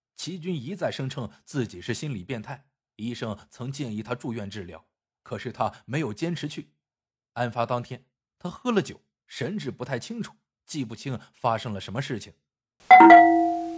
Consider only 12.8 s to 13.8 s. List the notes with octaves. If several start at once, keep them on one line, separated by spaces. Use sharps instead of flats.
F#5
E4
F5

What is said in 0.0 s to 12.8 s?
齐军一再声称自己是心理变态，医生曾建议他住院治疗，可是他没有坚持去。案发当天，他喝了酒，神志不太清楚，记不清发生了什么事情。